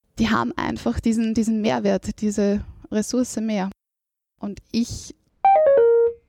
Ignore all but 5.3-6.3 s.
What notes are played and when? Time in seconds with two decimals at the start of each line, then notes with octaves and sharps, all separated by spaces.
5.45 G5
5.56 D#5
5.67 C#5
5.77 A#4